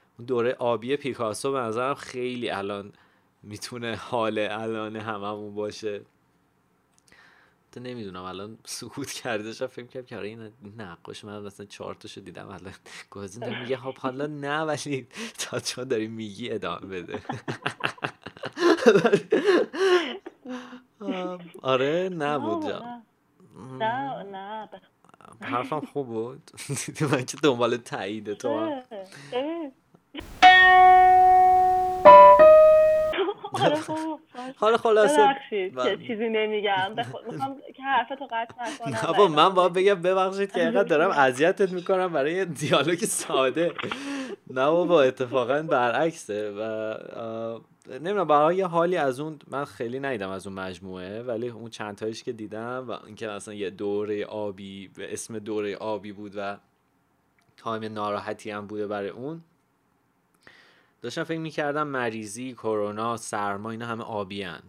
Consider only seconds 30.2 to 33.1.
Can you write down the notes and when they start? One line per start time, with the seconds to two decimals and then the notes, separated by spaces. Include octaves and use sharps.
30.43 F#4
32.05 D5 B5
32.39 D#5